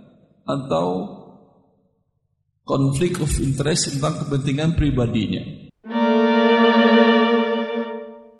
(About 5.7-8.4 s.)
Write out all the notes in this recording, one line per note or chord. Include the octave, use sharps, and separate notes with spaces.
A3 A#3 A#4 D5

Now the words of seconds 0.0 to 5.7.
atau konflik of interest tentang kepentingan pribadinya